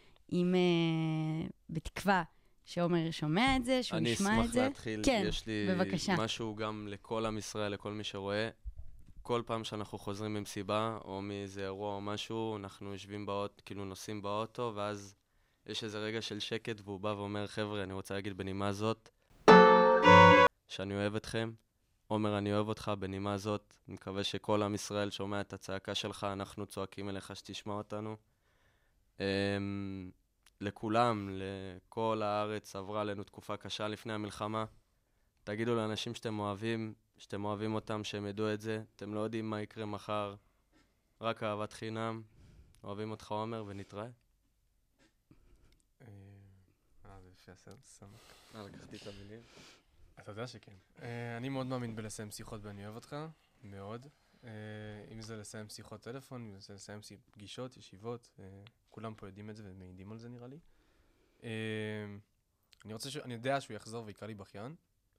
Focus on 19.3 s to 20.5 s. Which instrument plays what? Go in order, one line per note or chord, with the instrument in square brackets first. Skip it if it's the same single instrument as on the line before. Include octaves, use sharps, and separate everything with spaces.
[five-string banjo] F#3 A#3 [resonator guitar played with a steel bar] A4 [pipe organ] C5
[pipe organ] G2 F3 A#5 [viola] B4 C#5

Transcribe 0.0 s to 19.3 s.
עם, אה, בתקווה שעומר שומע את זה, שהוא אני ישמע את אשמח זה. להתחיל, כן, יש לי בבקשה. משהו גם לכל עם ישראל, לכל מי שרואה. כל פעם שאנחנו חוזרים ממסיבה, או מאיזה אירוע או משהו, אנחנו יושבים באוטו, כאילו נוסעים באוטו, ואז יש איזה רגע של שקט, והוא בא ואומר, חבר'ה, אני רוצה להגיד בנימה זאת,